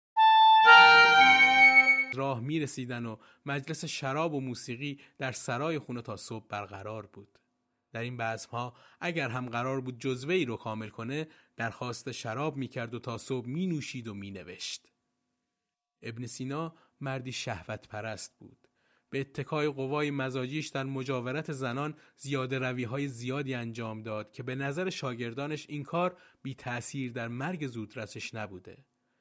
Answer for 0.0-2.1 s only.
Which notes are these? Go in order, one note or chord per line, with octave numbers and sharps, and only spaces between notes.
A5
A#4 G5 A#5 F6
C4 C#7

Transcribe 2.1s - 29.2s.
راه می رسیدن و مجلس شراب و موسیقی در سرای خونه تا صبح برقرار بود. در این ها اگر هم قرار بود جزوه ای رو کامل کنه درخواست شراب می‌کرد و تا صبح می نوشید و می نوشت. ابن سینا مردی شهوت پرست بود. به اتکای قوای مزاجیش در مجاورت زنان زیاده روی های زیادی انجام داد که به نظر شاگردانش این کار بی تأثیر در مرگ زودرسش نبوده.